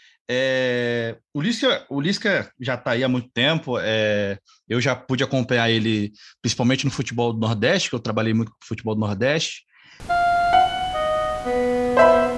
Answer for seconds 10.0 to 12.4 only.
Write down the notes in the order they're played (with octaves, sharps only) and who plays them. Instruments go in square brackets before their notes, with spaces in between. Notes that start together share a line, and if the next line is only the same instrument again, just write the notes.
[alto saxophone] F5
[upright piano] F#5
[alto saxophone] D#5
B3
[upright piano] C5 E5 B5